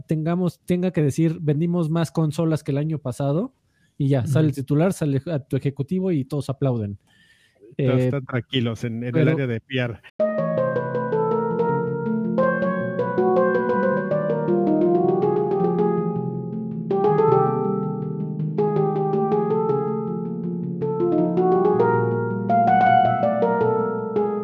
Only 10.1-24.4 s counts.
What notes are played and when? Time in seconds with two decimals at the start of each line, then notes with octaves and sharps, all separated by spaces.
10.19 A3 D#5
10.38 E3 C#5
10.57 C3 C5
10.75 C3 B4
10.94 A3 B4
11.12 E3 A4
11.31 A3 A#4
11.51 F3
11.59 A#4
11.69 C#3
11.87 C#3
12.06 A3
12.24 F3
12.38 C5
12.43 A3 C#5
12.62 F#3 C#5
12.80 B2
12.99 B2 B4
13.18 A3 F#4
13.36 F#3 C5
13.55 A#3 B4
13.69 G3 B4
13.83 C5
13.92 D#3 C#5
14.11 D#3 D5
14.29 A#3 A#4
14.48 G3 F4
14.66 A3 D#4
14.81 F3 F4
14.95 F#4
15.04 C#3 G4
15.22 C#3 G#4
15.36 G#4
15.41 A3
15.51 G4
15.60 F3 G#4
15.79 A3 G#4
15.98 E3
16.16 C3
16.35 C3
16.53 A3
16.71 E3
16.90 G3 G4
17.04 D#3 G#4
17.18 A4
17.28 C3 G4
17.46 A#3
17.64 G3
17.83 D#3
18.02 D#3
18.20 G#3
18.40 D#3
18.58 G#3 G#4
18.76 D#3 G4
18.95 G#3 G4
19.13 A3 G4
19.32 F3 G#4
19.50 C#3 A4
19.69 C#3 G#4
19.88 A3
20.07 F3
20.25 A#3
20.44 F3
20.63 C#3
20.81 C#3 A4
21.00 A#3 F4
21.12 D#4
21.18 F3 E4
21.37 A#3 F#4
21.52 G3 G4
21.65 G#4
21.74 A#2
21.80 A#4
21.94 A#2
22.11 A#3
22.30 G3
22.49 A3 F5
22.67 F#3 F#5
22.81 F#5
22.86 B2 F5
23.05 B2 E5
23.23 A3 D5
23.42 F#3 A#4
23.61 B2 A4
23.79 G#3
23.99 B2
24.16 G#3 G#4